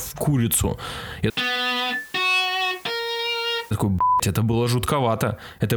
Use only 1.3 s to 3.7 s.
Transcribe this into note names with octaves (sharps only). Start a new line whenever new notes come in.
B3
F#4
A#4